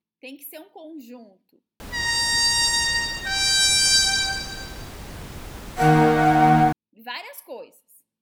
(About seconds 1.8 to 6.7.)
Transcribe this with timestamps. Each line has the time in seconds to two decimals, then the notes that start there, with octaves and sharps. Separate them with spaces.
1.94 A#5
3.27 G5
5.78 D#3 A#3 F#5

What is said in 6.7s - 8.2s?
de várias coisas,